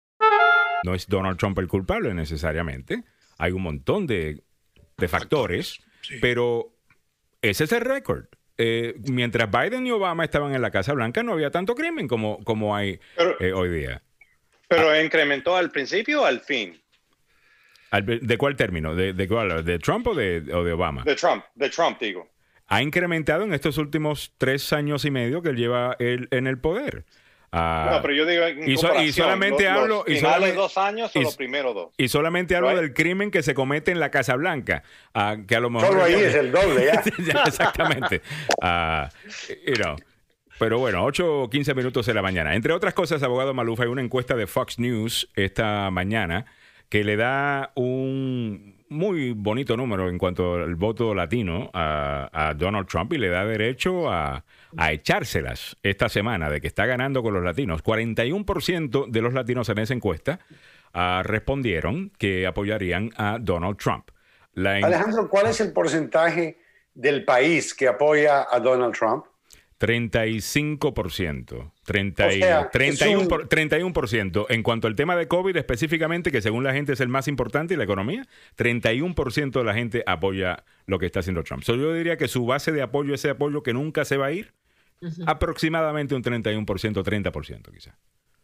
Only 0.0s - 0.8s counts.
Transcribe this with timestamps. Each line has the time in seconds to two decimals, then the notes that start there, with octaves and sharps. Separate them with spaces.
0.22 A4
0.30 G#4
0.39 F5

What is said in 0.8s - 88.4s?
No es Donald Trump el culpable necesariamente. Hay un montón de, de factores, Sí. pero ese es el récord. Eh, mientras Biden y Obama estaban en la Casa Blanca, no había tanto crimen como, como hay Pero- eh, hoy día. Pero incrementó al principio o al fin Al- ¿De cuál término? ¿De, de cuál? ¿De Trump o de, o de Obama? de Trump, de Trump digo. ha incrementado en estos últimos tres años y medio que él lleva él en el poder. Ah, no, pero yo digo en y so- y solamente los- hablo- los y solamente- dos años o y- los primeros dos. y solamente hablo Right. del crimen que se comete en la Casa Blanca, ah, que a lo mejor... Solo ahí es el doble, ¿ya? Ya, exactamente. Ah, you know. Pero bueno, 8 o 15 minutos de la mañana. Entre otras cosas, abogado Maluf, hay una encuesta de Fox News esta mañana que le da un muy bonito número en cuanto al voto latino a, Donald Trump y le da derecho a, a echárselas esta semana de que está ganando con los latinos. 41% de los latinos en esa encuesta ah, respondieron que apoyarían a Donald Trump. Alejandro, ¿cuál es el porcentaje del país que apoya a Donald Trump? 35%. 30 y- O sea, 31%, es un- por- 31%. En cuanto al tema de COVID específicamente, que según la gente es el más importante y la economía, 31% de la gente apoya lo que está haciendo Trump. So, yo diría que su base de apoyo, ese apoyo que nunca se va a ir, aproximadamente un 31%, 30% quizá.